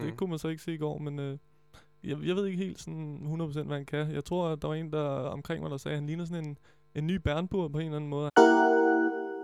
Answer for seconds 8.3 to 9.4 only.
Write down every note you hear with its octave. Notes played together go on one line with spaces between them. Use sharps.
A#3 E4 G4 A#4 F#5 F#6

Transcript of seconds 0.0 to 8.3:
Det kunne man så ikke se i går, men øh, jeg, jeg ved ikke helt sådan 100% hvad han kan. Jeg tror, at der var en, der omkring mig, der sagde, at han ligner sådan en, en ny Bernburg på en eller anden måde.